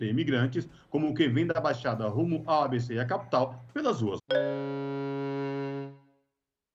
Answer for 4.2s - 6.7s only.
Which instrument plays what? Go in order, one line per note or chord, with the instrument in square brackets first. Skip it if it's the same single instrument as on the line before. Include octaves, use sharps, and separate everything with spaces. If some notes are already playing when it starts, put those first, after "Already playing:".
[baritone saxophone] C#3 [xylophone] C5 D5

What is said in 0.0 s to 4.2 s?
e Imigrantes, como quem vem da Baixada rumo ao ABC e a capital pelas ruas